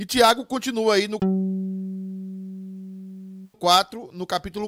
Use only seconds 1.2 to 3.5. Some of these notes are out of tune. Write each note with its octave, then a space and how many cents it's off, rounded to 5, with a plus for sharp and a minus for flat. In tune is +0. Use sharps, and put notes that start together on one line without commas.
F#3 +45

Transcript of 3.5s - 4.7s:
4, no capítulo